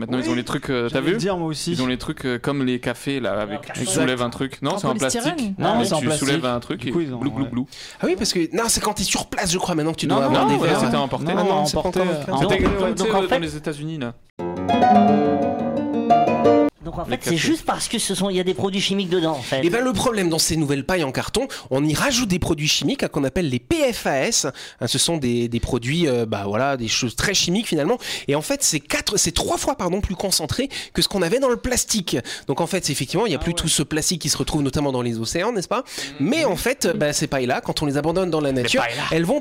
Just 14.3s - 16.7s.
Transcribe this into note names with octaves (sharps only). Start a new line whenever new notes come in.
F2
F#2
B3 F5 G#5
D#5 F#5
G#3 D5 F5
D3
F#2
B3
D#2
D4
A#3
D#3 D5 F5
D#2 B4 D#5
D4 A#4 D5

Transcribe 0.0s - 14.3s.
Maintenant, ils ont les trucs. euh, T'as J'allais vu le dire moi aussi. Ils ont les trucs euh, comme les cafés là, avec tu Exact. soulèves un truc. Non, En c'est en plastique. Non, c'est en tu plastique. soulèves un truc Du et coup, ils ont- glou glou ouais. glou. Ah oui, parce que non, c'est quand t'es sur place, je crois maintenant que tu Non, dois avoir non, des ouais, verres. c'était emporté. Ah Non, non, non, c'est pas emporté, encore C'était Donc- comme donc, en dans fait- les États-Unis là.